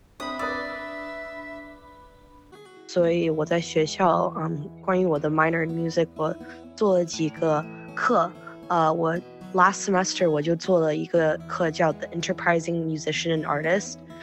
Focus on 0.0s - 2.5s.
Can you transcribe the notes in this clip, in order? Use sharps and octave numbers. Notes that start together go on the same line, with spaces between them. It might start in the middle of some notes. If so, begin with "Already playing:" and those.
C4 D4 E5 B5 D#6
B4 D5 D#6 E6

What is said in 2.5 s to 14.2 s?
所以我在学校，嗯，关于我的 minor music，我。做了几个课，呃，我 last semester 我就做了一个课叫 The Enterprising Musician and Artist，